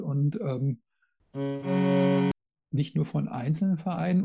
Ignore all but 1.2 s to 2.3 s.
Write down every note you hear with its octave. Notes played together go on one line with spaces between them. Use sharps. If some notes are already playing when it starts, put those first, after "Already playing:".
C#3
C#3 F#3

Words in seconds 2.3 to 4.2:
nicht nur von einzelnen Vereinen.